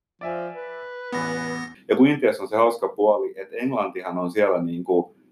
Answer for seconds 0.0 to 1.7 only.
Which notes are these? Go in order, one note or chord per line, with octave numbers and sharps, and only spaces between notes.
F3 D5 E5 G#5
B4
A1 E2 B3 B5 A#6